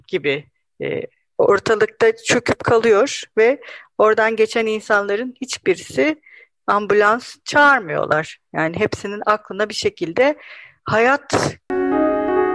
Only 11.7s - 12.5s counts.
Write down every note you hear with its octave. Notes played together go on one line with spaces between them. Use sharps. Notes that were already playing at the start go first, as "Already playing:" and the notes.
Already playing: C#4 F#4
D#4 G#4
F#4
G#4